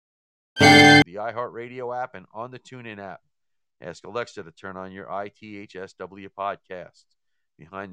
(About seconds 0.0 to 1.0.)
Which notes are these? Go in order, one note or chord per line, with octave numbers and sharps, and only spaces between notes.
D3 F#5 G5 G6 A6 C7